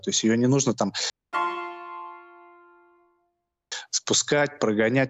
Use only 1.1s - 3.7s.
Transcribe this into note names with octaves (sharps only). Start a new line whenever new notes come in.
F4 F5 A5 C6 C#6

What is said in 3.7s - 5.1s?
спускать, прогонять.